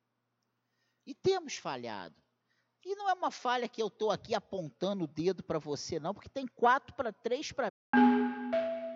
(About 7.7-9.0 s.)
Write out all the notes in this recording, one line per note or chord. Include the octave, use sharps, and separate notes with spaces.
B3 G#4
E5